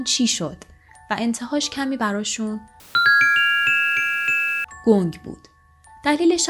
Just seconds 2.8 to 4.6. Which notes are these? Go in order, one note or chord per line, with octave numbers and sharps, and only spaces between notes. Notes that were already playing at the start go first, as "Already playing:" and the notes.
F6
G#6
D7
F7
E7
D7
E7